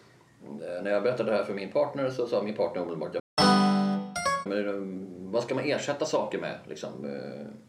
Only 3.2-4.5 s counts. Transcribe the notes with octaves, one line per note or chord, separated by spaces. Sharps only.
D3 G3 B3 E5
F5
C#5